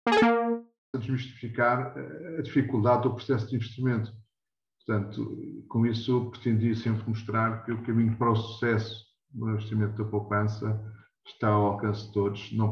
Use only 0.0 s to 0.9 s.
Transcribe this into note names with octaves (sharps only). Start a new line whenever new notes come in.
A#3
G#4
A4
A#3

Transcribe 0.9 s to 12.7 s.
a desmistificar a dificuldade do processo de investimento. Portanto, com isso pretendi sempre mostrar que o caminho para o sucesso no investimento da poupança está ao alcance de todos, não